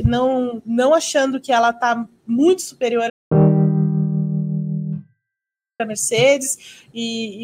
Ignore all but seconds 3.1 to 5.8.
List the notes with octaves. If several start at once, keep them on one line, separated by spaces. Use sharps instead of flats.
D#3 G3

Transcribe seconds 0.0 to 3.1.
não, não achando que ela está muito superior